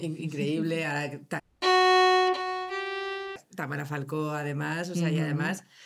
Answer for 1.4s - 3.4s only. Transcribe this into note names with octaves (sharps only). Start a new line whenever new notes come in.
F#4
F#4
G4